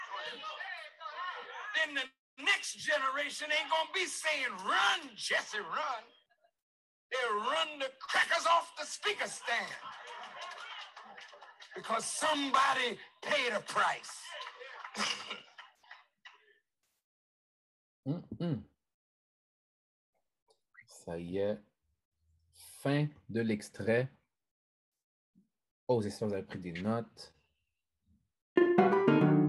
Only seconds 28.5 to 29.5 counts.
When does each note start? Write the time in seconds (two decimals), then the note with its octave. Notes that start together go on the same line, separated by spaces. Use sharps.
28.57 F4
28.78 G3 G#3 F#4 B4 F5 F#5
28.92 G4 B5
29.07 D3 A#3 C4 D#4 A4 A#4
29.21 D3 D#3 F#3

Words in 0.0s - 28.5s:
Then the next generation ain't gonna be saying, run, Jesse, run. They'll run the crackers off the speaker stand because somebody paid a price. Ça y est. Fin de l'extrait. Oh, que vous avez pris des notes.